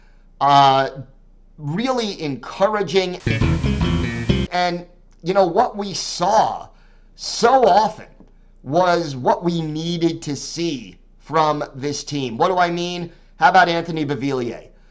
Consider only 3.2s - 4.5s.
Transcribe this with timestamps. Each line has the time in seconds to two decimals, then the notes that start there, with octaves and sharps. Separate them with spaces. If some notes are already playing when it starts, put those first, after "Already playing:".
3.26 A2 C#3
3.41 E1 E2 C#3 E3
3.63 C2 G#3
3.80 G#1 E2 F3
4.03 A#2
4.29 C2 F3 G3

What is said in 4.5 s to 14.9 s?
And, you know, what we saw so often was what we needed to see from this team. What do I mean? How about Anthony Beauvillier?